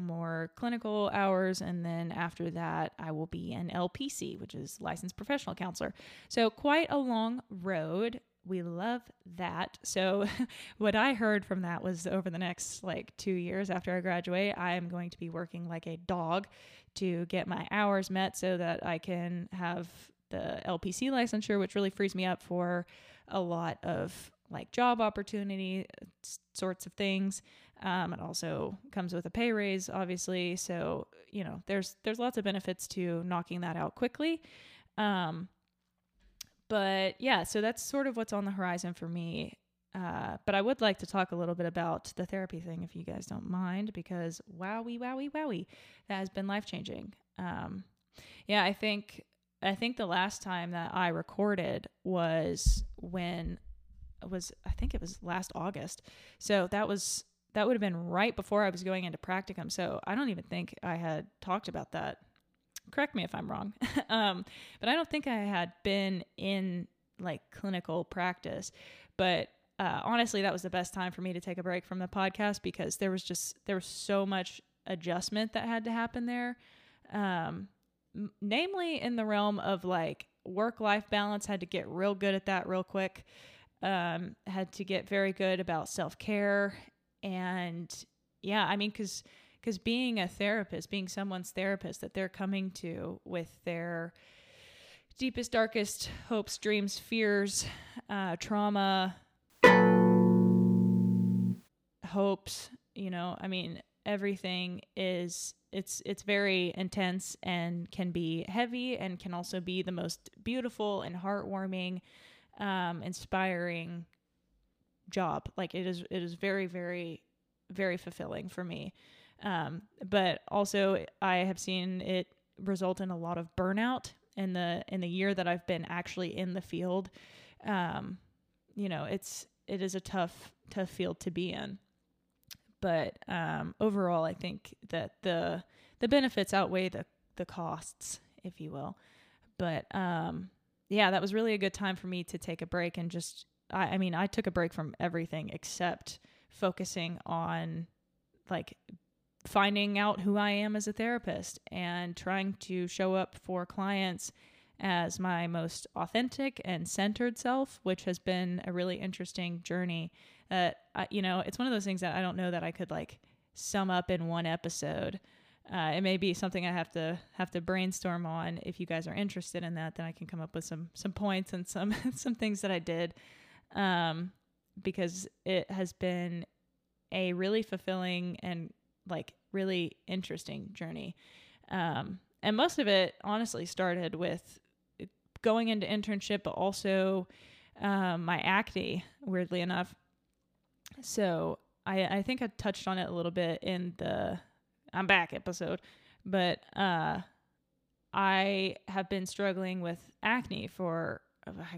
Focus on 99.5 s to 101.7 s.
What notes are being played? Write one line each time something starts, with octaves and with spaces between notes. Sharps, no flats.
A#2 F#3 A4 B4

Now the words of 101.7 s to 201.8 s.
hopes, you know, I mean, everything is it's it's very intense and can be heavy and can also be the most beautiful and heartwarming um, inspiring job. Like it is, it is very, very, very fulfilling for me. Um, but also, I have seen it result in a lot of burnout in the in the year that I've been actually in the field. Um, you know, it's it is a tough tough field to be in. But um, overall, I think that the the benefits outweigh the the costs, if you will. But um, yeah, that was really a good time for me to take a break and just I, I mean, I took a break from everything except focusing on like finding out who I am as a therapist and trying to show up for clients as my most authentic and centered self, which has been a really interesting journey. That uh, you know, it's one of those things that I don't know that I could like sum up in one episode. Uh, it may be something I have to have to brainstorm on. If you guys are interested in that, then I can come up with some some points and some some things that I did um, because it has been a really fulfilling and like really interesting journey. Um, and most of it honestly started with going into internship, but also um, my acne, weirdly enough. So I, I think I touched on it a little bit in the I'm back episode, but uh, I have been struggling with acne for, I